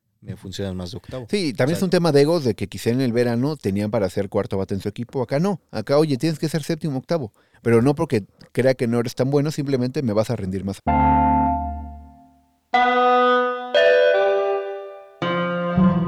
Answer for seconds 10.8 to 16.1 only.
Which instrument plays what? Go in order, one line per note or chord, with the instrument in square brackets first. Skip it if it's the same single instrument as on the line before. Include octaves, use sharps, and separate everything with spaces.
[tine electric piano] D2 C4 F5 A5
[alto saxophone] B3 [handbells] F#5
[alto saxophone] B4 [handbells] D5 E5
[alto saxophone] G4
[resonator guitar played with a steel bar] F3
[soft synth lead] E3 [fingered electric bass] F#3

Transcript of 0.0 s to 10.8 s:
me funcionas más de octavo. Sí, también O es un tema de egos de que quizá en el verano tenían para ser cuarto bate en su equipo. Acá no. Acá, oye, tienes que ser séptimo, octavo. Pero no porque crea que no eres tan bueno, simplemente me vas a rendir más